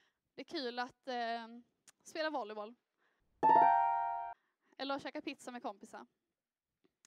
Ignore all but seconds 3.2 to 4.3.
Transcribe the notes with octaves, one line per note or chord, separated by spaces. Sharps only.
A5
A#5
F5
G5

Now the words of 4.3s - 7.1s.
eller käka pizza med kompisar.